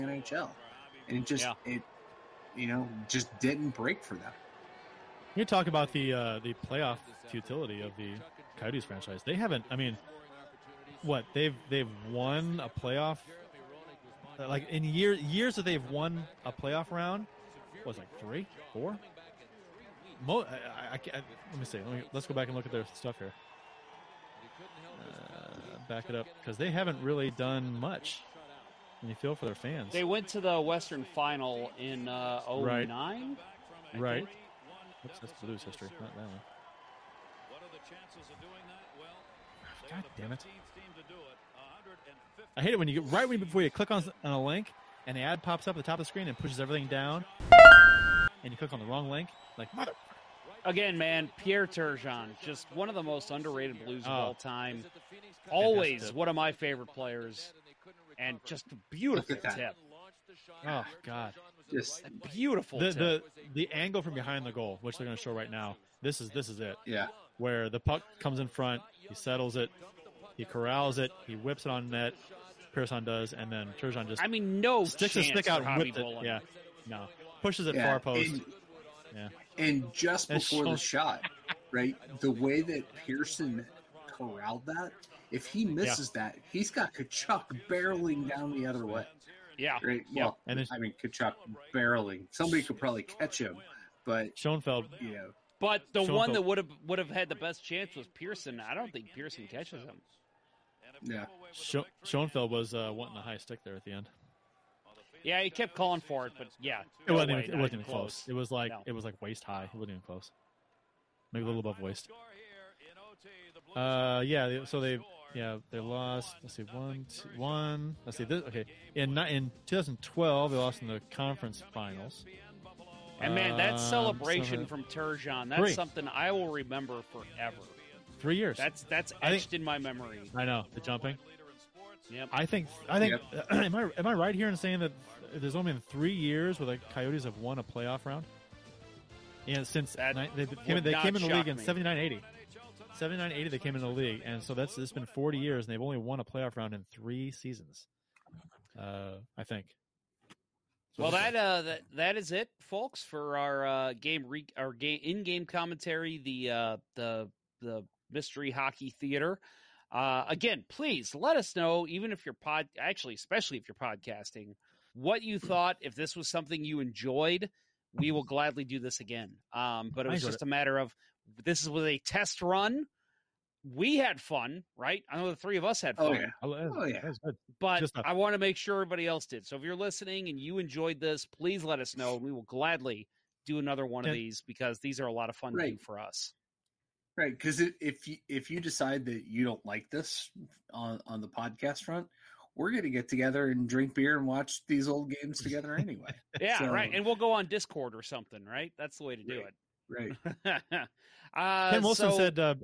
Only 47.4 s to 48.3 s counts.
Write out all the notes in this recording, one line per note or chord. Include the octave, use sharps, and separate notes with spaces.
F5
E5
F6
G6